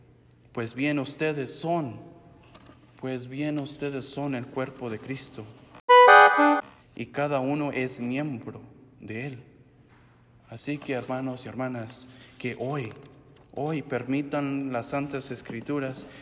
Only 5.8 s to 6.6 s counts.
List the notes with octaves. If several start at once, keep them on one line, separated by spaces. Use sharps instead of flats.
B4 B5
G#4 D5 F#5 G5
D4